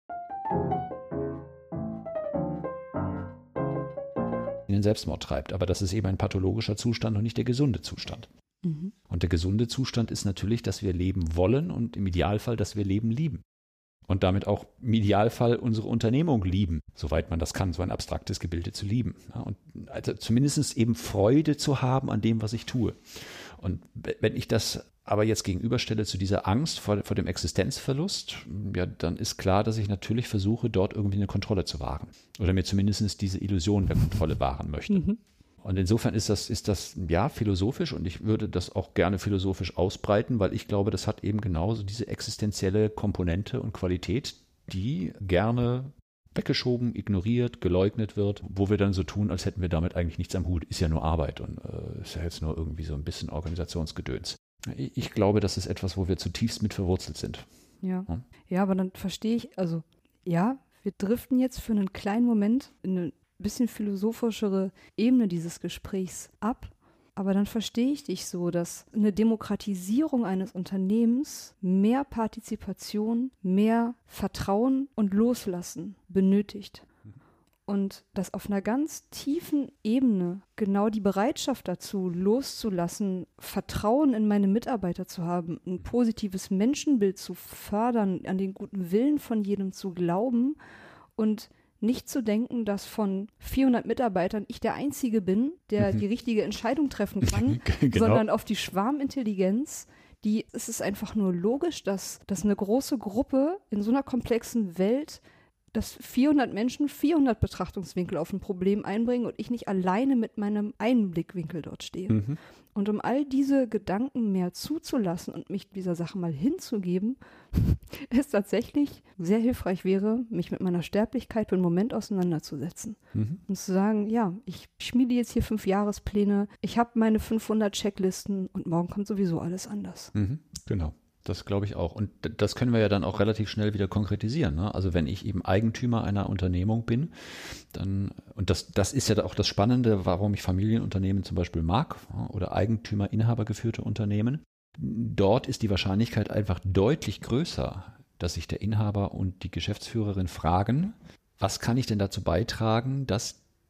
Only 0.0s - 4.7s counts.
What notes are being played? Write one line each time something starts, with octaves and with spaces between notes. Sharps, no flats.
F5
G5
A5
F#1 E2 C3 F3 G#5
F#5
C5
E2 C#3 E3
A1 A2 E3
E5
D#5
D5
D#2 D3 F3 C#5
C5
G1 F#2 D3
C#2 C#3 E3 C5
C5
C#5
A#1 A#2 F3 C5
C5
C#5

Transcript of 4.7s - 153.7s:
in den Selbstmord treibt. Aber das ist eben ein pathologischer Zustand und nicht der gesunde Zustand. Mhm. Und der gesunde Zustand ist natürlich, dass wir leben wollen und im Idealfall, dass wir Leben lieben. Und damit auch im Idealfall unsere Unternehmung lieben, soweit man das kann, so ein abstraktes Gebilde zu lieben. und also zumindest eben Freude zu haben an dem, was ich tue. Und wenn ich das aber jetzt gegenüberstelle zu dieser Angst vor, vor dem Existenzverlust, ja, dann ist klar, dass ich natürlich versuche, dort irgendwie eine Kontrolle zu wahren. Oder mir zumindest diese Illusion der Kontrolle wahren möchte. Mhm. Und insofern ist das, ist das ja philosophisch und ich würde das auch gerne philosophisch ausbreiten, weil ich glaube, das hat eben genauso diese existenzielle Komponente und Qualität, die gerne weggeschoben, ignoriert, geleugnet wird, wo wir dann so tun, als hätten wir damit eigentlich nichts am Hut. Ist ja nur Arbeit und äh, ist ja jetzt nur irgendwie so ein bisschen Organisationsgedöns. Ich glaube, das ist etwas, wo wir zutiefst mit verwurzelt sind. Ja. Hm? Ja, aber dann verstehe ich, also ja, wir driften jetzt für einen kleinen Moment in eine bisschen philosophischere Ebene dieses Gesprächs ab. Aber dann verstehe ich dich so, dass eine Demokratisierung eines Unternehmens mehr Partizipation, mehr Vertrauen und Loslassen benötigt. Und dass auf einer ganz tiefen Ebene genau die Bereitschaft dazu, loszulassen, Vertrauen in meine Mitarbeiter zu haben, ein positives Menschenbild zu fördern, an den guten Willen von jedem zu glauben und nicht zu denken, dass von 400 Mitarbeitern ich der Einzige bin, der mhm. die richtige Entscheidung treffen kann, genau. sondern auf die Schwarmintelligenz, die, es ist einfach nur logisch, dass, dass eine große Gruppe in so einer komplexen Welt dass 400 Menschen 400 Betrachtungswinkel auf ein Problem einbringen und ich nicht alleine mit meinem einen Blickwinkel dort stehe. Mhm. Und um all diese Gedanken mehr zuzulassen und mich dieser Sache mal hinzugeben, es tatsächlich sehr hilfreich wäre, mich mit meiner Sterblichkeit für einen Moment auseinanderzusetzen. Mhm. Und zu sagen, ja, ich schmiede jetzt hier fünf Jahrespläne, ich habe meine 500 Checklisten und morgen kommt sowieso alles anders. Mhm. Genau. Das glaube ich auch. Und das können wir ja dann auch relativ schnell wieder konkretisieren. Ne? Also wenn ich eben Eigentümer einer Unternehmung bin, dann, und das, das ist ja auch das Spannende, warum ich Familienunternehmen zum Beispiel mag oder Eigentümer, Inhaber geführte Unternehmen. Dort ist die Wahrscheinlichkeit einfach deutlich größer, dass sich der Inhaber und die Geschäftsführerin fragen, was kann ich denn dazu beitragen, dass